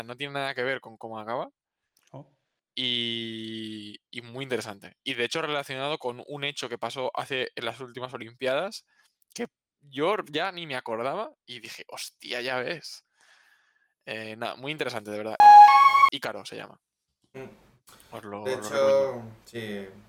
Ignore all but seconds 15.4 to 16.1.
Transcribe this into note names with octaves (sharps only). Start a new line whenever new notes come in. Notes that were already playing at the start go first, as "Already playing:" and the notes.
Already playing: G#5
C#6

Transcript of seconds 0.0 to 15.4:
no tiene nada que ver con cómo acaba y, y muy interesante. Y de hecho relacionado con un hecho que pasó hace en las últimas Olimpiadas que yo ya ni me acordaba y dije, hostia, ya ves. Eh, nada, muy interesante, de verdad.